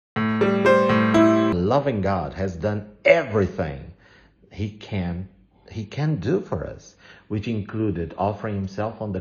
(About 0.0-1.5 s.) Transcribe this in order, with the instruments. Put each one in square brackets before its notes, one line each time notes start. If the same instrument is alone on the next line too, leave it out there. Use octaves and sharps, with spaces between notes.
[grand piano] A2
G3
G3 C5
A2
A2 E4